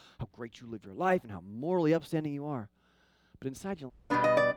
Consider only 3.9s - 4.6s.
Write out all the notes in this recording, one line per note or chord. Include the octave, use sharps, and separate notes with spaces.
B2 G3 B3 D4
D#5
D5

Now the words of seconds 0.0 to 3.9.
how great you live your life and how morally upstanding you are. But inside you're